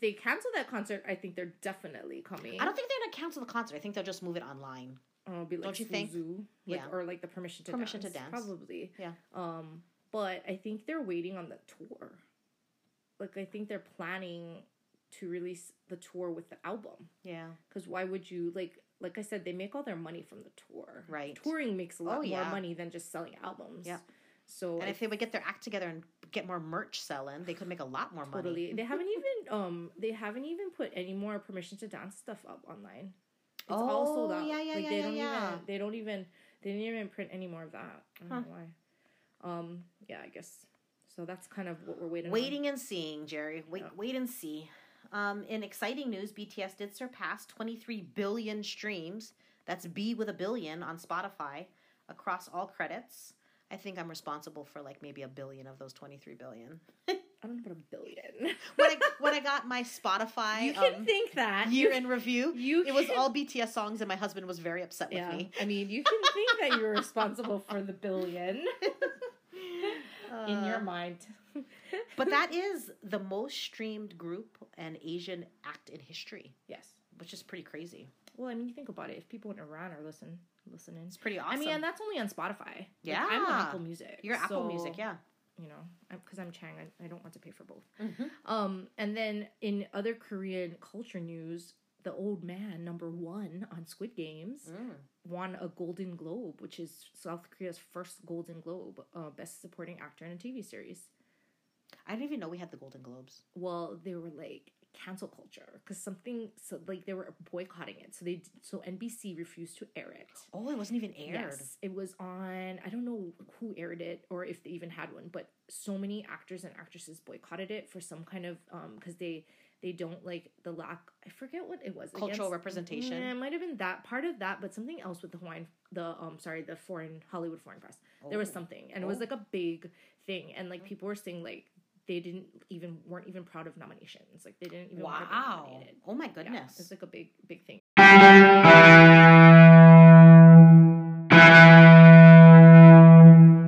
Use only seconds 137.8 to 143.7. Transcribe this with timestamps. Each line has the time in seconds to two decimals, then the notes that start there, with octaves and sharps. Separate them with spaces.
137.98 G3 G4
138.21 G3 G4
138.64 E3 E4
141.32 E3 E4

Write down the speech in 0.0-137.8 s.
they cancel that concert, I think they're definitely coming. I don't think they're gonna cancel the concert. I think they'll just move it online. Uh, it'll be like Don't you think? Sowoozoo, like, Yeah. or like the permission to Permission to dance, Dance. probably. Yeah. Um, but I think they're waiting on the tour. Like I think they're planning to release the tour with the album. Yeah. Because why would you like? Like I said, they make all their money from the tour. Right. Touring makes a lot Oh, more yeah. money than just selling albums. Yeah. So And if they would get their act together and get more merch selling, they could make a lot more money. totally, they haven't even um they haven't even put any more permission to dance stuff up online. It's all sold Oh, out. yeah, yeah, like yeah, they yeah, don't yeah. even they don't even they didn't even print any more of that. I don't know why. Um yeah, I guess. So that's kind of what we're waiting on. Waiting and seeing, Jerry. Wait, Yeah. wait and see. Um, in exciting news, BTS did surpass 23 billion streams. That's B with a billion on Spotify across all credits. I think I'm responsible for like maybe a billion of those 23 billion. I don't know about a billion. when I when I got my Spotify you can um, think that. year You- in review, you it was can- all BTS songs, and my husband was very upset with Yeah. me. I mean, you can think that you're responsible for the billion in your mind. But that is the most streamed group and Asian act in history, yes. which is pretty crazy. Well, I mean, you think about it. If people in Iran are listen listening, It's pretty awesome. I mean, and that's only on Spotify. Like, Yeah. I'm on Apple Music. You're Apple Music, yeah. You know, because I'm, Chang, I, I don't want to pay for both. Mm-hmm. Um, and then in other Korean culture news, the old man number one on Squid Games Mm. won a Golden Globe, which is South Korea's first Golden Globe, uh, best supporting actor in a TV series. I didn't even know we had the Golden Globes. well they were like cancel culture because something so like they were boycotting it so they so nbc refused to air it Oh, it wasn't even aired. yes it was on i don't know who aired it or if they even had one but so many actors and actresses boycotted it for some kind of um because they they don't like the lack i forget what it was Cultural against- representation. Yeah, it might have been that part of that but something else with the hawaiian the um sorry the foreign hollywood foreign press there was Oh. something and it was like a big thing and like people were saying like they didn't even weren't even proud of nominations like they didn't even want to be Wow. nominated Oh my yeah, goodness. it's like a big big thing